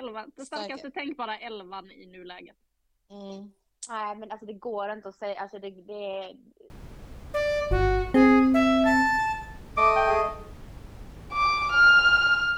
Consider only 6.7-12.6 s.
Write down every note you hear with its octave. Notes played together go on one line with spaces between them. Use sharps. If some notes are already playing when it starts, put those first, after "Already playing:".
D5
G1 F#4
C4 G#4
E5
A5
A3 D#5 D6
G5
G#4
D6
F6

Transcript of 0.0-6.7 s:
elva. Det starkaste Starka. tänkbara elvan i nuläget. Mm. Nej, men alltså det går inte att säga. Alltså det, det,